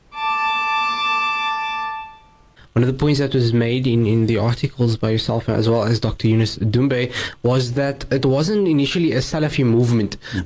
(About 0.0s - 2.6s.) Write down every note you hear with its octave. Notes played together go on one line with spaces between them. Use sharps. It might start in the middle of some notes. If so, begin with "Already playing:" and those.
A5 D6